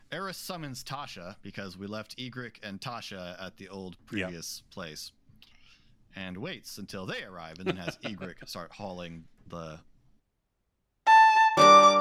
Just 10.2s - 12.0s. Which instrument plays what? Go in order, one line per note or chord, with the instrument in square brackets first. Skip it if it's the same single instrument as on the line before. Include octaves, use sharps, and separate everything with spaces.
[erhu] A5
[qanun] G3 D4 A#4 [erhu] D6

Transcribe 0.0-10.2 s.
Eris summons Tasha because we left Egric and Tasha at the old previous place. And waits until they arrive and then has Egric start hauling the